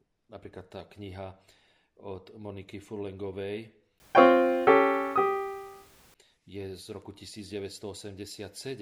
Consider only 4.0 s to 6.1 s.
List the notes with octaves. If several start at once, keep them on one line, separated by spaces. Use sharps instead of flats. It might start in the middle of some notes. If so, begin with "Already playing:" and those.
C4 F4 C#5 G5
C#4 G4 A4
G4 D#6